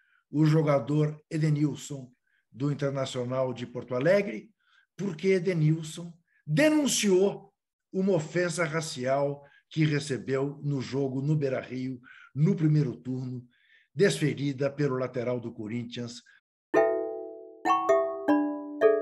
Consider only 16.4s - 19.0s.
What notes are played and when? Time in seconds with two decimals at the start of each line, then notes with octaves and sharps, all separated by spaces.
16.74 E4 F#4 A4 B4 E5 G5
17.65 E4 F#5 G5 A#5 C#6
17.89 G4 E5 D#6
18.28 D4 D5 B5
18.81 G#4 A4 D5 E5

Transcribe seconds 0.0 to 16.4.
o jogador Edenilson do Internacional de Porto Alegre, porque Edenilson denunciou uma ofensa racial que recebeu no jogo no Beira-Rio, no primeiro turno, desferida pelo lateral do Corinthians,